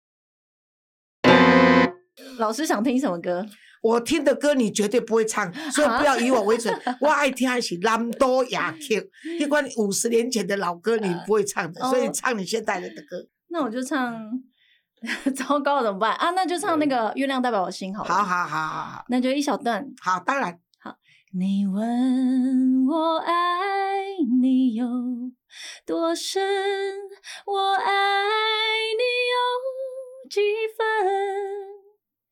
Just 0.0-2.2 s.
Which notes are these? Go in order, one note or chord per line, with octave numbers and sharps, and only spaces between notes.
F#2 F3 B3 C4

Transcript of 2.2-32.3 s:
老师想听什么歌？我听的歌你绝对不会唱， 所以不要以我为准。我爱听的是南多雅 Q，一关五十年前的老歌你不会唱的，所以唱你现代人的歌。那我就唱，糟糕怎么办啊？那就唱那个月亮代表我心好了。好好好好好，那就一小段。好，当然好。你问我爱你有。多深？我爱你有几分？